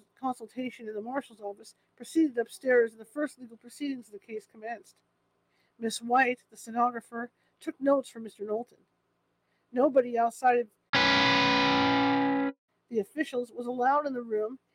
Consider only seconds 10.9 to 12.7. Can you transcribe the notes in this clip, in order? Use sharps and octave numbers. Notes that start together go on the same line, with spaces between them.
C#4 B4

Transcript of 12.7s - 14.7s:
the officials was allowed in the room,